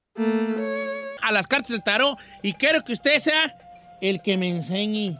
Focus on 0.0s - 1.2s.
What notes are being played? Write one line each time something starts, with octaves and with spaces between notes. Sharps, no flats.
A3 A#3
C#5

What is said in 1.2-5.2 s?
a las cartas del tarot y quiero que usted sea el que me enseñe.